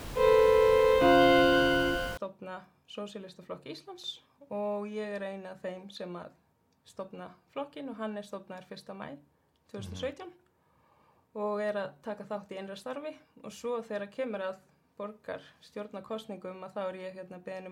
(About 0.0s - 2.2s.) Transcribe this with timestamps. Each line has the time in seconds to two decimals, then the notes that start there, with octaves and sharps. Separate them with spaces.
0.17 A4 B4 C5
1.01 C#3 F4 F5 F#6 G6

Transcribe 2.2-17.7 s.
stopna Sósílistaflokk Íslands og ég er eina af þeim sem að stopna flokkin og hann er stopnaður 1. mæ 2017 og er að taka þátt í einra starfi og svo þegar kemur að borgar stjórnarkostningum að þá er ég hérna beðin